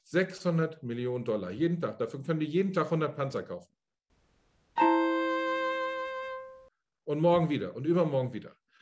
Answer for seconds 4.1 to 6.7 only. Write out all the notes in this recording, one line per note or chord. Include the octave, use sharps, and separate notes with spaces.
E4 C5 A5 A#5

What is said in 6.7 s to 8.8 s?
Und morgen wieder und übermorgen wieder.